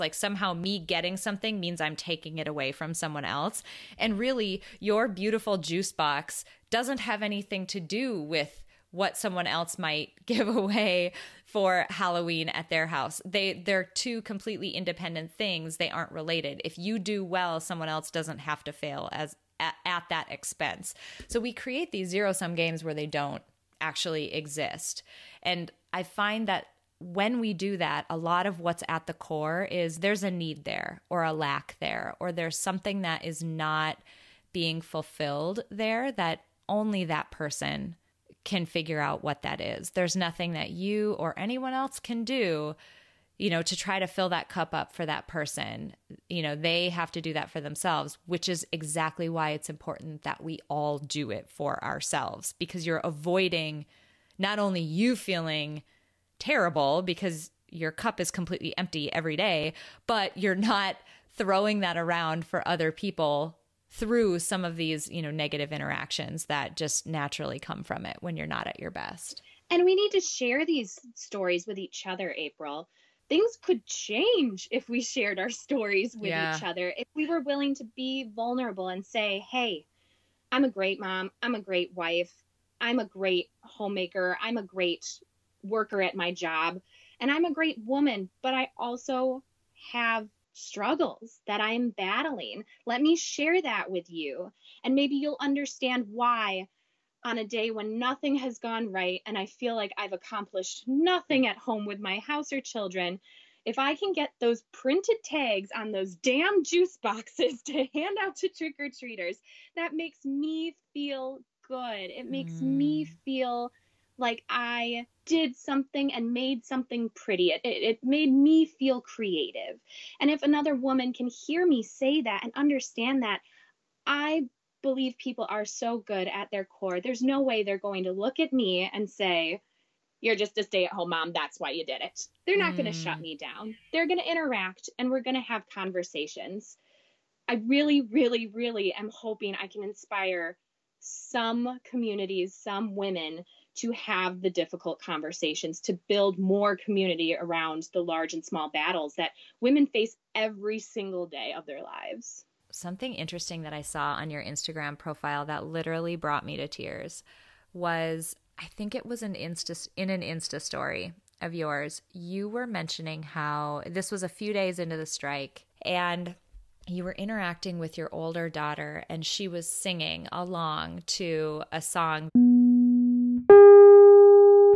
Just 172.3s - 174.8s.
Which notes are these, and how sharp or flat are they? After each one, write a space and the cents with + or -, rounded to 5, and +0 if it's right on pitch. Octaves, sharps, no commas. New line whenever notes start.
B3 -20
G#4 -45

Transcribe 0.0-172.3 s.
Like somehow me getting something means I'm taking it away from someone else. And really, your beautiful juice box doesn't have anything to do with what someone else might give away for Halloween at their house. They they're two completely independent things. They aren't related. If you do well, someone else doesn't have to fail as at, at that expense. So we create these zero sum games where they don't actually exist. And I find that when we do that, a lot of what's at the core is there's a need there or a lack there, or there's something that is not being fulfilled there that only that person can figure out what that is. There's nothing that you or anyone else can do you know, to try to fill that cup up for that person. You know, they have to do that for themselves, which is exactly why it's important that we all do it for ourselves because you're avoiding not only you feeling terrible because your cup is completely empty every day, but you're not throwing that around for other people through some of these, you know, negative interactions that just naturally come from it when you're not at your best. And we need to share these stories with each other, April. Things could change if we shared our stories with yeah. each other. If we were willing to be vulnerable and say, hey, I'm a great mom. I'm a great wife. I'm a great homemaker. I'm a great worker at my job. And I'm a great woman, but I also have struggles that I'm battling. Let me share that with you. And maybe you'll understand why on a day when nothing has gone right and I feel like I've accomplished nothing at home with my house or children, if I can get those printed tags on those damn juice boxes to hand out to trick or treaters, that makes me feel good. It makes mm. me feel like I did something and made something pretty. It, it, it, made me feel creative. And if another woman can hear me say that and understand that, I believe people are so good at their core. There's no way they're going to look at me and say, You're just a stay at home mom. That's why you did it. They're not mm. going to shut me down. They're going to interact and we're going to have conversations. I really, really, really am hoping I can inspire some communities, some women to have the difficult conversations, to build more community around the large and small battles that women face every single day of their lives. Something interesting that I saw on your Instagram profile that literally brought me to tears was I think it was an Insta in an Insta story of yours. You were mentioning how this was a few days into the strike and you were interacting with your older daughter and she was singing along to a song